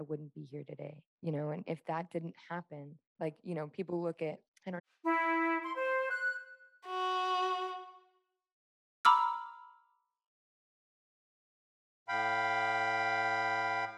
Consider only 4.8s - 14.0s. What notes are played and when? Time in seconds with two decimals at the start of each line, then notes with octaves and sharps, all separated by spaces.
5.04 E4
5.63 C6
5.75 C5
6.10 F#6
6.87 F#4
9.05 A#5 B5 D6 E6 F6
12.08 A2 F5 G5 B5